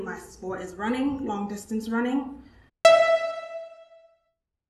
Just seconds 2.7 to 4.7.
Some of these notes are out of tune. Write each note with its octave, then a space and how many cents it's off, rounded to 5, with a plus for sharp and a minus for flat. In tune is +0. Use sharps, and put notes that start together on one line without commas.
E5 +5